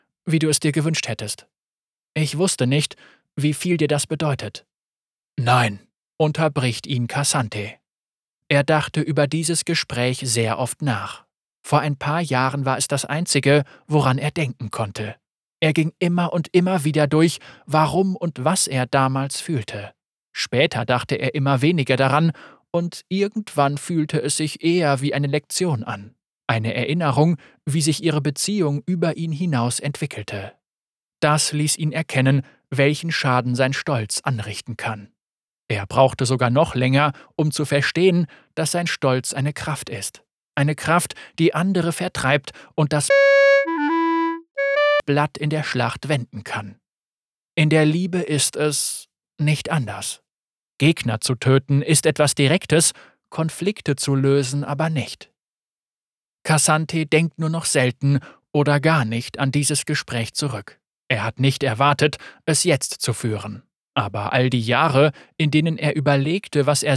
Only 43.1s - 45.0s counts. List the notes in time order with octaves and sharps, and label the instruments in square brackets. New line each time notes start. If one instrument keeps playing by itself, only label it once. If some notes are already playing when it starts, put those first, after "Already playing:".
Already playing: [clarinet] C#5
E4
D4
E4
C#5
D5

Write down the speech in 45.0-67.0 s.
Blatt in der Schlacht wenden kann. In der Liebe ist es nicht anders. Gegner zu töten ist etwas Direktes, Konflikte zu lösen aber nicht. Cassante denkt nur noch selten oder gar nicht an dieses Gespräch zurück. Er hat nicht erwartet, es jetzt zu führen. Aber all die Jahre, in denen er überlegte, was er